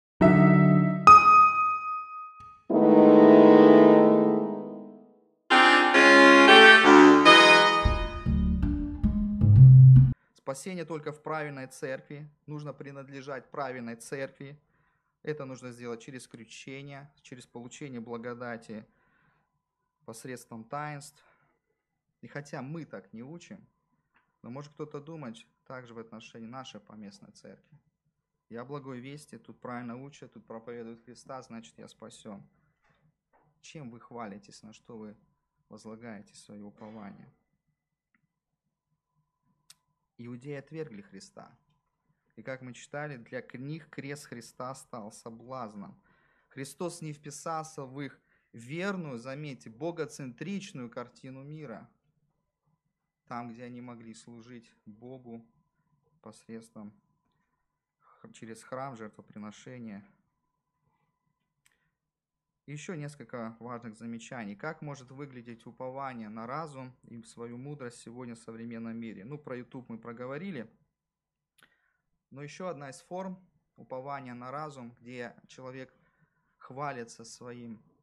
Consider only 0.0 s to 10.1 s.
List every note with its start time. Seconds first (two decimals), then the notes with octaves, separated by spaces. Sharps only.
0.21 D3 F#3 D#4 E5
1.07 D#6
2.72 D#3 G#3 A3 B3 D#4 E4
5.51 C4 D4 D#4 F4 G4 G#4
5.95 G#3 C#4 F4
6.47 A3 G4
6.84 D2
7.26 E3 F#3 G#3 D#5
7.85 F4
8.26 D1
8.62 D4
9.03 G#3
9.41 G#2
9.56 C3
9.96 B3